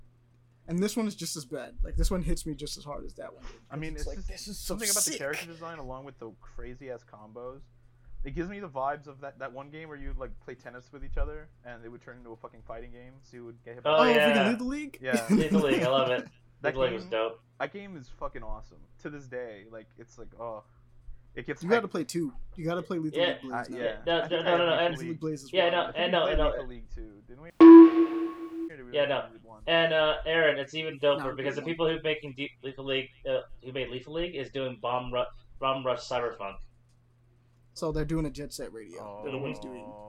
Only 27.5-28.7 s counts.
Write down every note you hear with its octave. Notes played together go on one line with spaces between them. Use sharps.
E4